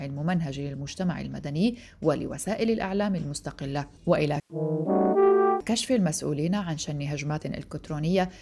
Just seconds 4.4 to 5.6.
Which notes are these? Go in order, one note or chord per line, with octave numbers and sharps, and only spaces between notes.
D#3 E3
G3 A3 C#4 D#4 F#4
A3 F#4 G4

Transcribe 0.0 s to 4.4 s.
الممنهج للمجتمع المدني ولوسائل الإعلام المستقلة وإلى